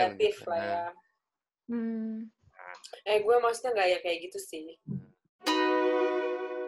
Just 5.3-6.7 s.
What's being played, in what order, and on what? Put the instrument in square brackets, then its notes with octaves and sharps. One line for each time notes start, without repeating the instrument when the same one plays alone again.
[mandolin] D#4 D#5 B5 [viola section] F#4 B4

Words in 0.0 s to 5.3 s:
negatif gitu. lah ya. Nah, Hmm. Eh gue maksudnya nggak yang kayak gitu sih.